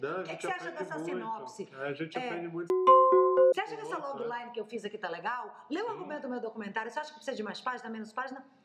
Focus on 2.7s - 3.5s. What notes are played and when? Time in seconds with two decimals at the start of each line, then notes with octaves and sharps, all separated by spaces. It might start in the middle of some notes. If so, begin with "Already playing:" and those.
Already playing: F#4
2.87 C5 C6
3.12 F#4
3.37 C5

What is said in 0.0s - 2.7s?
Não, o que, que você acha dessa muito. sinopse? É, a gente é, aprende muito.